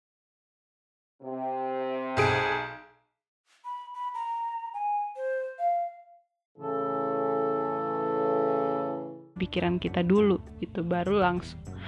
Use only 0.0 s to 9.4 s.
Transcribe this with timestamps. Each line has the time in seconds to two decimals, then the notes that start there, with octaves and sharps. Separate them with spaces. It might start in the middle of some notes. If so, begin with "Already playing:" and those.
1.21 C3
2.17 B1 G#4 D7
3.65 B5
3.94 B5
4.14 A#5
4.74 G#5
5.16 C5
5.59 F5
6.58 A2 C#3 E3 A4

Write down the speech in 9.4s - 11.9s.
pikiran kita dulu itu baru langsung